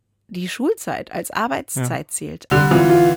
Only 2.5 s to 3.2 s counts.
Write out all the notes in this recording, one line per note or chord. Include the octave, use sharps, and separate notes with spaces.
D3 G3
E3 F4
F4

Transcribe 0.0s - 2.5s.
die Schulzeit als Arbeitszeit zählt.